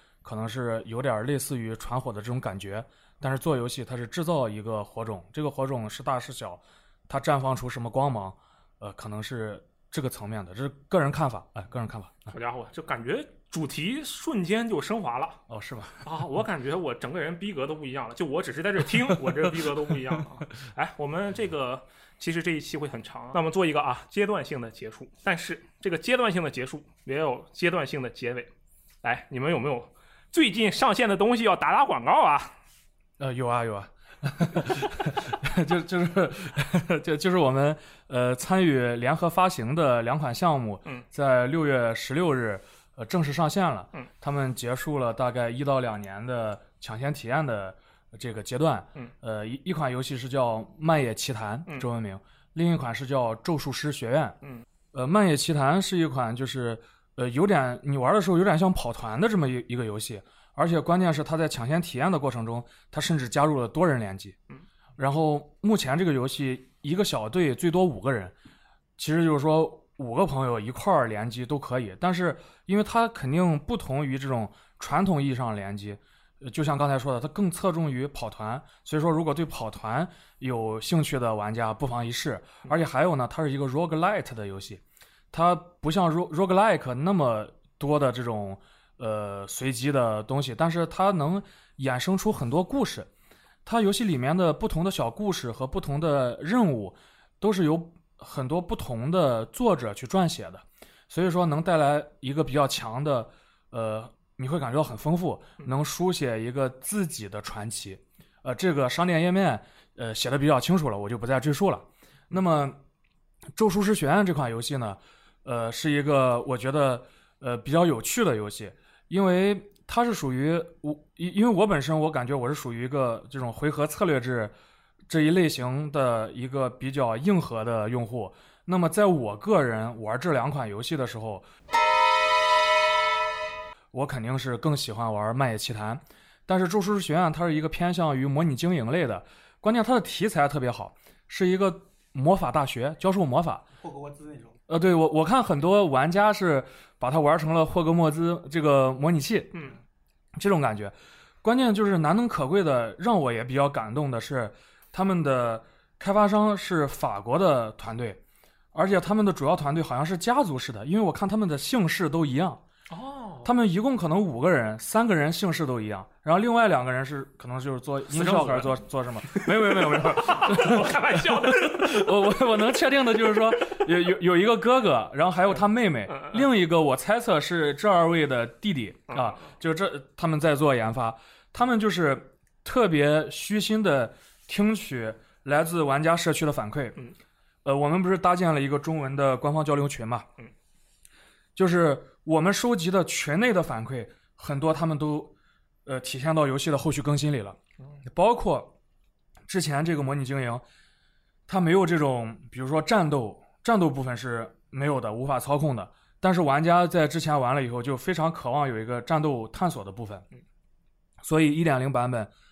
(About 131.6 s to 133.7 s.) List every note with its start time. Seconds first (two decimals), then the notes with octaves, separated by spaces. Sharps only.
131.73 A4 C5 D#5 A#5 B5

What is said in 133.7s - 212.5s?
我肯定是更喜欢玩《漫野奇谭》，但是《咒术师学院》它是一个偏向于模拟经营类的，关键它的题材特别好，是一个魔法大学教授魔法。霍格沃兹那种。呃，对我我看很多玩家是把它玩成了霍格莫兹这个模拟器，嗯这种感觉。关键就是难能可贵的，让我也比较感动的是，他们的开发商是法国的团队，而且他们的主要团队好像是家族式的，因为我看他们的姓氏都一样。哦，他们一共可能五个人，三个人姓氏都一样，然后另外两个人是可能就是做音效还是做做什么？没有没有没有没有，我开玩笑的。我我我能确定的就是说，有有有一个哥哥，然后还有他妹妹另一个我猜测是这二位的弟弟啊，就这他们在做研发，他们就是特别虚心的听取来自玩家社区的反馈。嗯，呃，我们不是搭建了一个中文的官方交流群嘛？嗯，就是我们收集的群内的反馈，很多他们都呃体现到游戏的后续更新里了，包括之前这个模拟经营。它没有这种，比如说战斗，战斗部分是没有的，无法操控的。但是玩家在之前玩了以后，就非常渴望有一个战斗探索的部分。嗯，所以一点零版本，